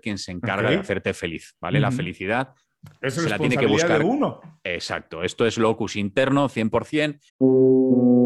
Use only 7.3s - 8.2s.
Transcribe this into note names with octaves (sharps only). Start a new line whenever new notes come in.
C3
B2